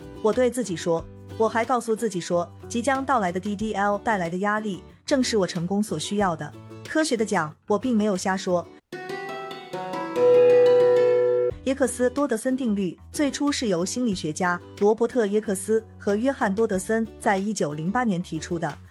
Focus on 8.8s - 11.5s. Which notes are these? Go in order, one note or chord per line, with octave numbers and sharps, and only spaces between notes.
F#4
G4
E5
F#5
F#3
E4
B2
G#4
G4
B5
F#4
A4